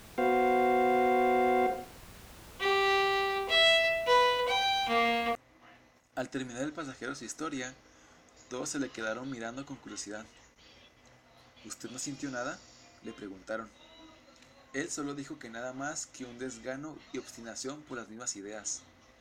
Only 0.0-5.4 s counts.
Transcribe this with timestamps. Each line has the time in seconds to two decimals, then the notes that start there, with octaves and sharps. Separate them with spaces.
0.18 B3 F#4 C5 F5
2.60 G4
3.49 E5
4.06 B4
4.48 G5
4.88 A#3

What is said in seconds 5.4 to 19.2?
Al terminar el pasajero su historia, todos se le quedaron mirando con curiosidad. ¿Usted no sintió nada? Le preguntaron. Él solo dijo que nada más que un desgano y obstinación por las mismas ideas.